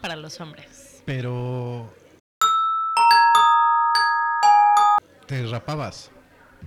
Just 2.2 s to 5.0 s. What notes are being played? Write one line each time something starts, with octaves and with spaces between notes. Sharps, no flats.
E6
A#5
G#6
D#6
G#6
G#5
D#6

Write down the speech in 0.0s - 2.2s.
Para los hombres. Pero